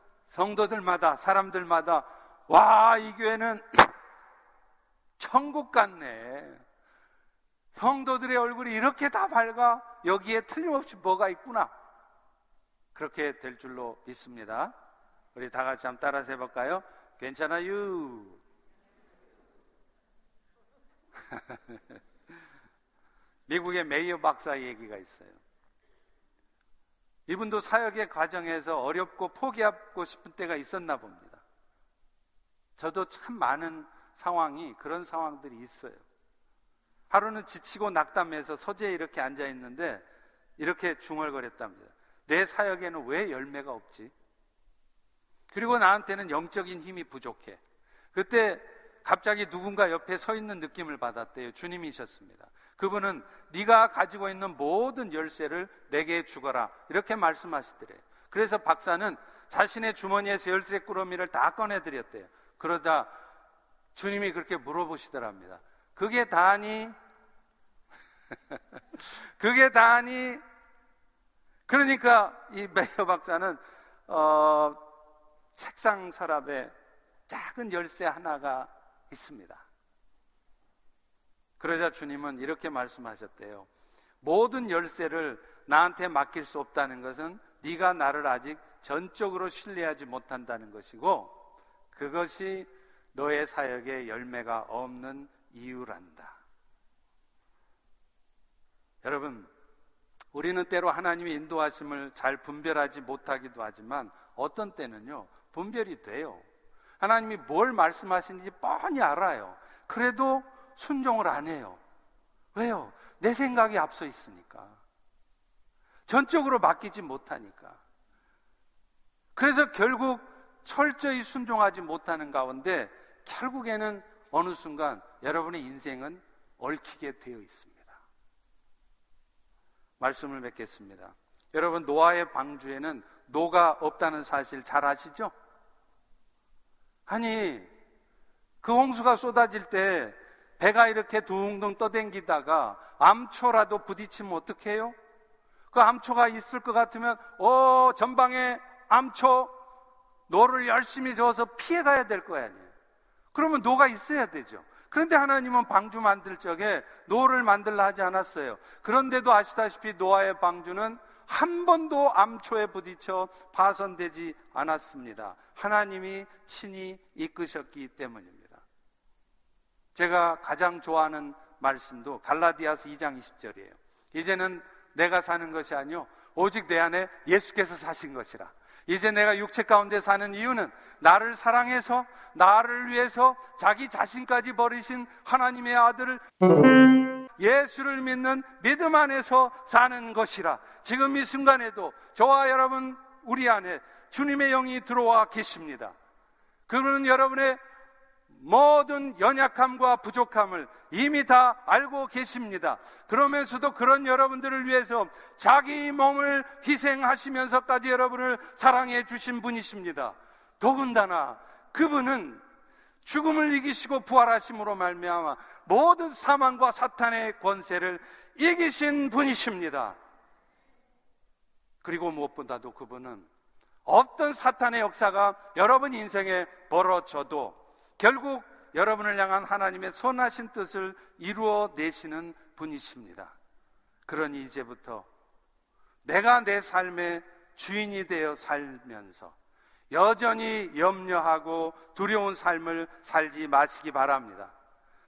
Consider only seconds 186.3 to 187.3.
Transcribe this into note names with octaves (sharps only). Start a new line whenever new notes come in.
F#3
E3
D3
C4